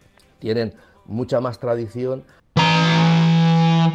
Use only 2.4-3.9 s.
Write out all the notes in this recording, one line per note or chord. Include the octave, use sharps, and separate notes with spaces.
E3 A#5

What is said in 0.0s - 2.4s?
tienen mucha más tradición